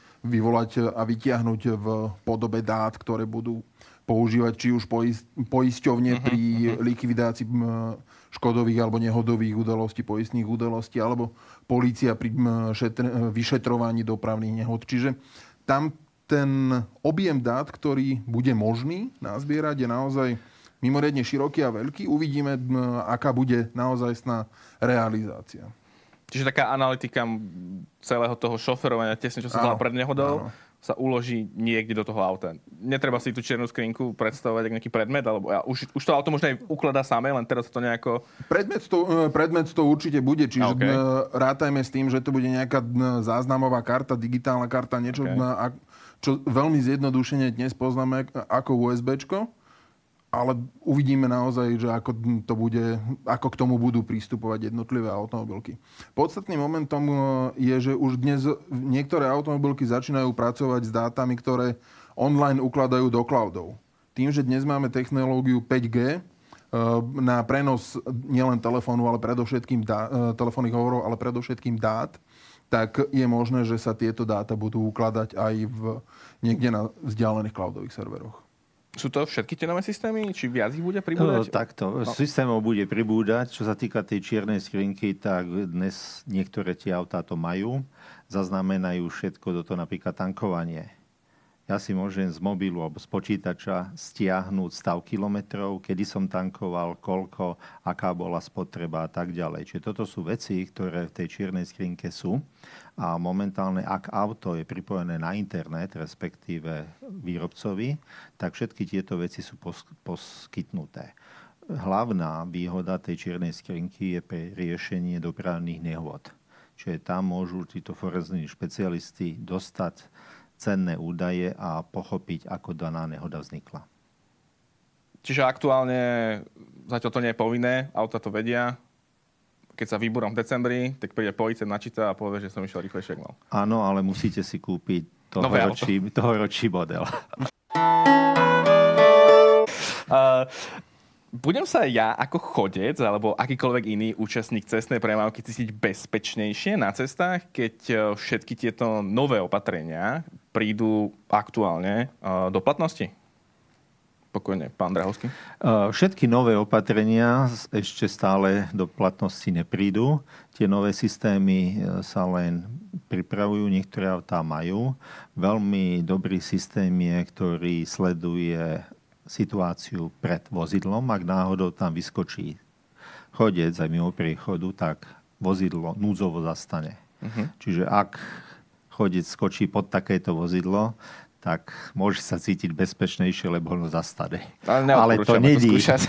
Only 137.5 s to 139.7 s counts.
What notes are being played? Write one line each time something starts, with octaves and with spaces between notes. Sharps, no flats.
E3 A5
C#4
E2 B4
G#3 D5
A3 D5
A4